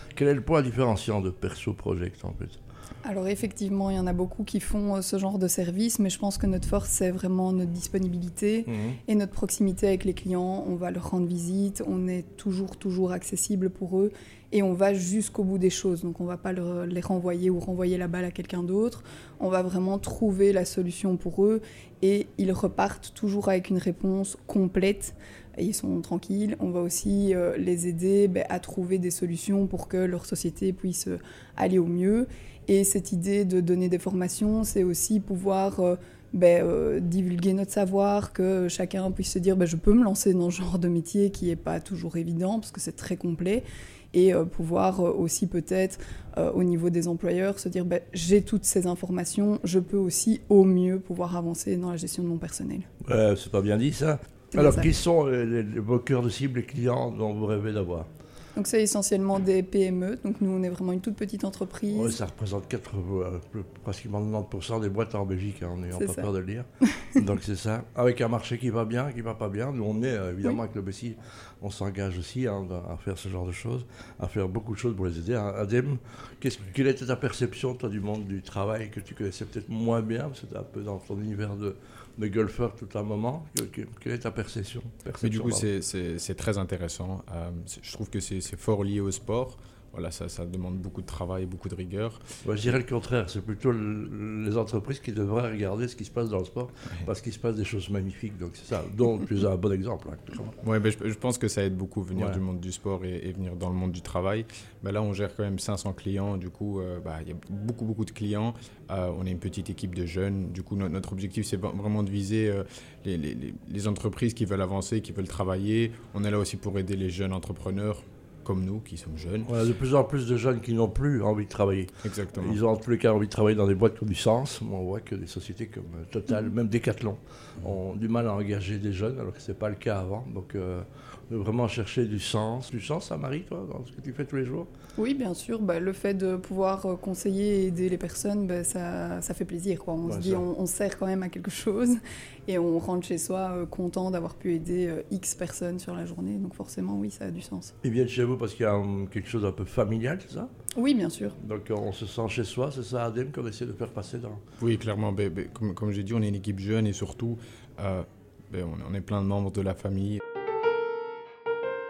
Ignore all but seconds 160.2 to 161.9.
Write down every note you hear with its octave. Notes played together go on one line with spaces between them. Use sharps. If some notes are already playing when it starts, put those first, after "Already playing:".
Already playing: A#4
G4
A4
A#4
A#4
C5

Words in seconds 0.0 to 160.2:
Quel est le point différenciant de Perso Project en fait? Alors effectivement, il y en a beaucoup qui font euh, ce genre de service, mais je pense que notre force, c'est vraiment notre disponibilité et notre proximité avec les clients. On va leur rendre visite, on est toujours, toujours accessible pour eux et on va jusqu'au bout des choses. Donc on va pas les renvoyer ou renvoyer la balle à quelqu'un d'autre. On va vraiment trouver la solution pour eux et ils repartent toujours avec une réponse complète. Et ils sont tranquilles. On va aussi euh, les aider ben, à trouver des solutions pour que leur société puisse euh, aller au mieux. Et cette idée de donner des formations, c'est aussi pouvoir euh, ben, euh, divulguer notre savoir, que chacun puisse se dire ben, je peux me lancer dans ce genre de métier qui n'est pas toujours évident parce que c'est très complet. Et euh, pouvoir euh, aussi peut-être au niveau des employeurs se dire ben, j'ai toutes ces informations, je peux aussi au mieux pouvoir avancer dans la gestion de mon personnel. C'est pas bien dit ça Alors, qui sont les, les- cœurs de cible, les clients dont vous rêvez d'avoir? Donc c'est essentiellement des PME, donc nous on est vraiment une toute petite entreprise. Ouais, Ça représente 4, euh, pratiquement 90% des boîtes en Belgique, hein, on n'ayant pas ça. peur de le dire. Donc c'est ça. Avec un marché qui va bien, qui va pas bien. Nous, on est euh, évidemment Oui. avec le Bessie, on s'engage aussi hein, à faire ce genre de choses, à faire beaucoup de choses pour les aider. hein. Adem, qu'est-ce- quelle était ta perception, toi, du monde du travail que tu connaissais peut-être moins bien, parce que tu un peu dans ton univers de, de golfeur tout un moment. Que- que- quelle est ta perception, Mais du coup, c'est- très intéressant. Euh, je trouve que c'est fort lié au sport. Voilà, ça, ça demande beaucoup de travail, beaucoup de rigueur. Moi, je dirais le contraire. C'est plutôt le- les entreprises qui devraient regarder ce qui se passe dans le sport, parce qu'il se passe des choses magnifiques. Donc c'est ça. Donc tu es un bon exemple. hein. Ouais, je, je pense que ça aide beaucoup venir Ouais. du monde du sport et, et venir dans le monde du travail. Ben, là, on gère quand même 500 clients. Du coup, euh, bah, il y a beaucoup, beaucoup de clients. Euh, on est une petite équipe de jeunes. Du coup, no- notre objectif, c'est vraiment de viser euh, les, les- les- les entreprises qui veulent avancer, qui veulent travailler. On est là aussi pour aider les jeunes entrepreneurs comme nous, qui sommes jeunes. On a de plus en plus de jeunes qui n'ont plus envie de travailler. Exactement. Ils ont en tous les cas envie de travailler dans des boîtes qui ont du sens. On voit que des sociétés comme euh, Total, même Decathlon, ont du mal à engager des jeunes, alors que ce n'est pas le cas avant. Donc, euh, de vraiment chercher du sens. Du sens, ça, Marie, toi, dans ce que tu fais tous les jours? Oui, bien sûr. Bah, le fait de pouvoir euh, conseiller et aider les personnes, bah, ça, ça fait plaisir. Quoi. On Ouais, se dit, on, on sert quand même à quelque chose et on rentre chez soi euh, content d'avoir pu aider euh, X personnes sur la journée. Donc forcément, oui, ça a du sens. Ils viennent chez vous parce qu'il y a quelque chose d'un peu familial, c'est ça? Oui, bien sûr. Donc, euh, on se sent chez soi, c'est ça, Adem, qu'on essaie de faire passer dans. Oui, clairement. Ben, ben, comme comme j'ai dit, on est une équipe jeune et surtout, euh, on, est- on est plein de membres de la famille.